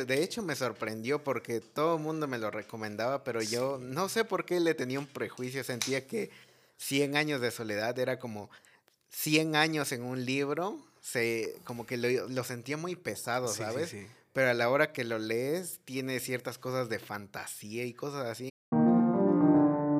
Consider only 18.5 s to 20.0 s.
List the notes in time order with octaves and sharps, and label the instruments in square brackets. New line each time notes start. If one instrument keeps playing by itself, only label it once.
[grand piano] D#3 [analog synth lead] A#3
[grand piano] F3
F3
[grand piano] G3 [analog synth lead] D4
[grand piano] F3
D#3
[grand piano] D3 [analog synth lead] D4